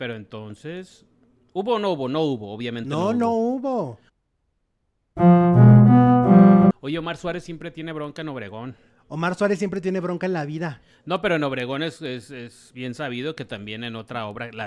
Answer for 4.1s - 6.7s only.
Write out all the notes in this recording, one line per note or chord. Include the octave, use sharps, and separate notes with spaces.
F3
B2 G#3
B3
F3 G3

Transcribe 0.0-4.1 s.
pero entonces... ¿Hubo o no hubo? No hubo, obviamente no, no hubo. hubo.